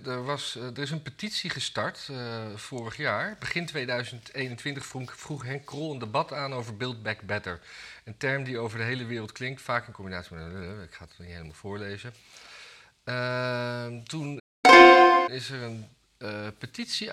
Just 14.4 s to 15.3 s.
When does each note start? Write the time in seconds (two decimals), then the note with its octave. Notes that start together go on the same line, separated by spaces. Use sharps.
14.65 F#5
14.69 C5
14.73 F4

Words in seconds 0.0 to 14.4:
er, was, eh, er is een petitie gestart eh, vorig jaar. Begin 2021 vroeg, vroeg Henk Krol een debat aan over Build Back Better. Een term die over de hele wereld klinkt, vaak in combinatie met... een- Ik ga het niet helemaal voorlezen. Ehm, toen